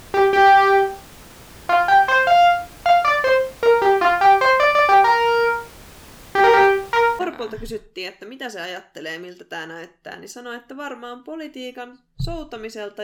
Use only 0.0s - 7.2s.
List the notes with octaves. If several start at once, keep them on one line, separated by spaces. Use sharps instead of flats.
G4
G4
F4
G4
C5
F5
F5
D5
C5
A#4
G4
F4
G4
C5
D5
D5
G4
A#4
G4
A#4
G4
A#4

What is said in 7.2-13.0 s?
Orpolta kysyttiin, että mitä se ajattelee, miltä tämä näyttää, niin sanoi, että varmaan politiikan soutamiselta